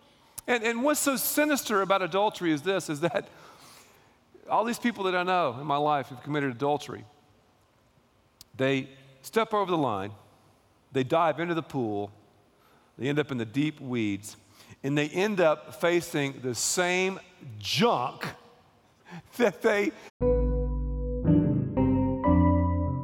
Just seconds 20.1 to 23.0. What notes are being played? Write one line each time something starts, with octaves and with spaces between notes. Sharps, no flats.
A1 D3 B3 B4
D#2 G#2 D#3 E3 F#3 D4
C3 G#3
G1 G2 C#3 C4 G4 A#5
F2 C4 D4 D5 B5
C3